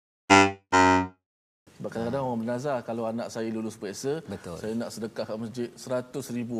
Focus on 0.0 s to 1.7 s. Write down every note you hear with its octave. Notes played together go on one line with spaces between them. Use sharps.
G2
F#2